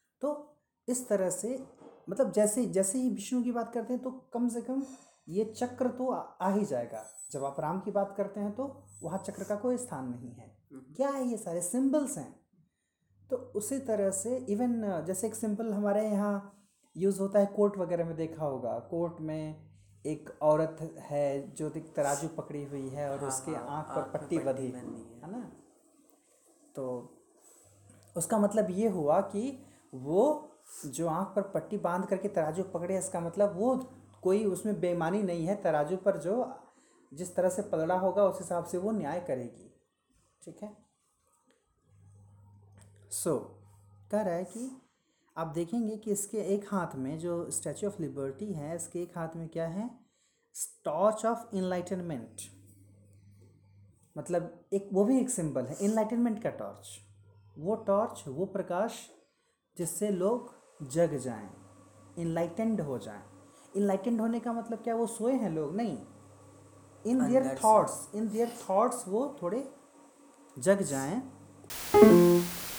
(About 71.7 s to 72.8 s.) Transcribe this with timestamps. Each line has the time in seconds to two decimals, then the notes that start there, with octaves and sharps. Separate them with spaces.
71.94 G#4
72.02 A3
72.09 F3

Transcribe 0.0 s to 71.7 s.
तो इस तरह से मतलब जैसे जैसे ही विष्णु की बात करते हैं तो कम से कम ये चक्र तो आ, ही जाएगा। जब आप राम की बात करते हैं तो वहाँ चक्र का कोई स्थान नहीं है। क्या है ये सारे? सिंबल्स हैं। तो उसी तरह से इवन जैसे एक सिंपल हमारे यहाँ यूज़ होता है कोर्ट वगैरह में देखा होगा। कोर्ट में एक औरत है जो एक तराजू पकड़ी हुई है और हाँ, उसके आँख पर पट्टी बंधी है है। है ना? तो उसका मतलब ये हुआ कि वो जो आँख पर पट्टी बाँध करके तराजू पकड़े इसका मतलब वो कोई उसमें बेईमानी नहीं है तराजू पर जो जिस तरह से पलड़ा होगा उस हिसाब से वो न्याय करेगी। ठीक है? सो so, कह रहा है कि आप देखेंगे कि इसके एक हाथ में जो स्टैचू ऑफ़ लिबर्टी है इसके एक हाथ में क्या है? टॉर्च ऑफ़ इनलाइटनमेंट मतलब एक वो भी एक सिंबल है इनलाइटनमेंट का टॉर्च वो टॉर्च वो प्रकाश जिससे लोग जग जाएँ इनलाइटेंड हो जाएँ। इनलाइटेंड होने का मतलब क्या? वो सोए हैं लोग नहीं। In their. Thoughts in their thoughts वो थोड़े जग जाएँ।